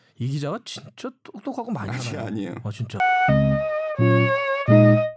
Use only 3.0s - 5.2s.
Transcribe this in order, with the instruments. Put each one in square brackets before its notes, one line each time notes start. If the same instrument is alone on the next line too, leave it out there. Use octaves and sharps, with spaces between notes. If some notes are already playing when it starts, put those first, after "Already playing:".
Already playing: [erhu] F#5
[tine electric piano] C#2 C#3 G#3 C4 [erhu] D#5
[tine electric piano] A#2 F#3 C#4 F4 [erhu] C#5
[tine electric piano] A#2 G#3 D#4 [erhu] D#5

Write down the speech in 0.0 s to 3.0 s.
이 기자가 진짜 똑똑하고 많이 아니, 알아요. 아니에요. 아 진짜.